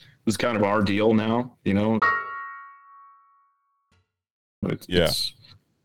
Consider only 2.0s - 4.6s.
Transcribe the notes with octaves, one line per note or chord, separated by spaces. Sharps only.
C#6 E6 F6 A#6